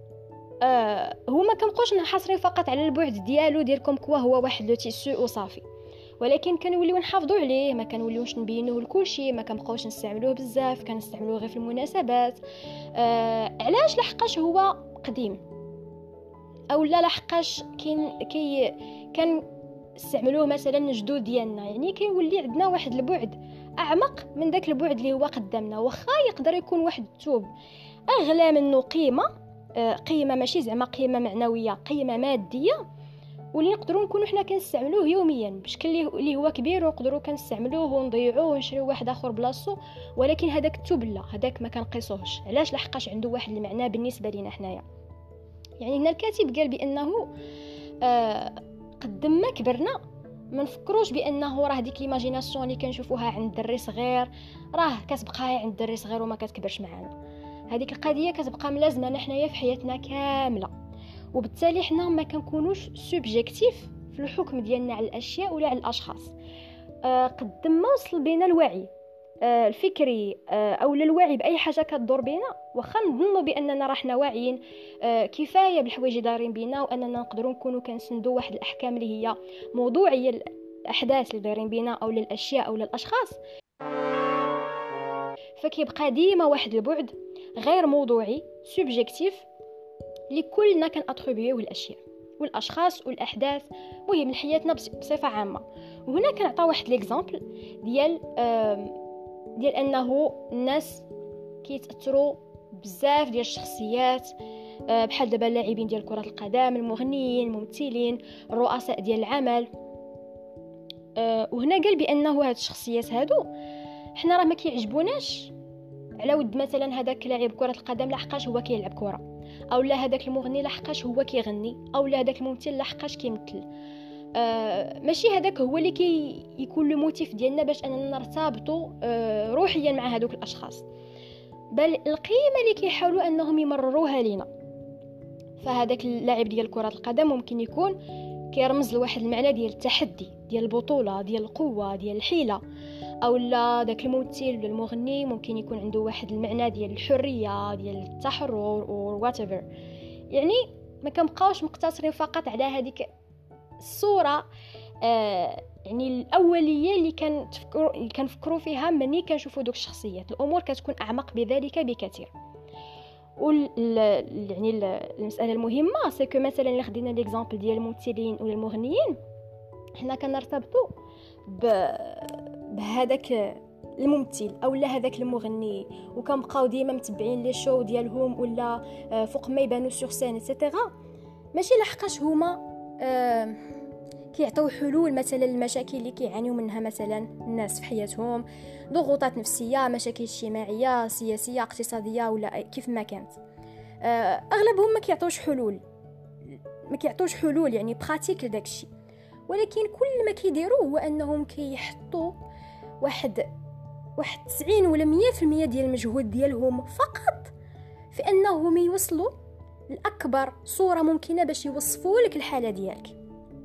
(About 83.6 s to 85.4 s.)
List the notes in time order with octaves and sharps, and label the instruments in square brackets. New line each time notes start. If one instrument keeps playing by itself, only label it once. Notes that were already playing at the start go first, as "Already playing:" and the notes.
[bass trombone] D3 [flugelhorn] C4
[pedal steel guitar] C#5
[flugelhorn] A#4
[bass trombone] C#3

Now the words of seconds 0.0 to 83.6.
آه هو ما كنبقوش فقط على البعد ديالو ديال comme quoi هو واحد le tissu وصافي. ولكن كنوليو نحافظوا عليه ما كنوليوش نبينوه لكلشي ما كنبقاوش نستعملوه بزاف كنستعملوه غير في المناسبات. آه علاش لحقاش هو قديم؟ أو لا لحقاش كاين كي كان استعملوه مثلا جدود ديالنا؟ يعني كيولي عندنا واحد البعد أعمق من داك البعد اللي هو قدامنا واخا يقدر يكون واحد الثوب أغلى منه قيمة قيمة ماشي زعما قيمة معنوية قيمة مادية واللي نقدروا نكونوا حنا كنستعملوه يوميا. بشكل اللي هو كبير ونقدروا كنستعملوه ونضيعوه ونشريو واحد آخر بلاصتو. ولكن هذاك التوب لا هذاك ما كنقيسوهش. علاش لحقاش عنده واحد المعنى بالنسبة لينا حنايا؟ يعني هنا الكاتب قال بأنه آه قدم ما كبرنا. ما نفكروش بأنه راه ديك l'imagination اللي كنشوفوها عند الدري صغير راه كتبقى عند الدري صغير وما كتكبرش معانا. هذيك القضية كتبقى ملازمة حنايا في حياتنا كاملة. وبالتالي حنا ما كنكونوش subjectif في الحكم ديالنا على الأشياء ولا على الأشخاص. آه قد ما وصل بينا الوعي آه الفكري آه أو الوعي بأي حاجة كدور بينا واخا نظنوا بأننا راه حنا واعيين كفاية بالحوايج اللي دايرين بينا وأننا نقدروا نكونوا كنسندوا واحد الأحكام اللي هي موضوعية الاحداث اللي دايرين بينا أو للأشياء أو للأشخاص.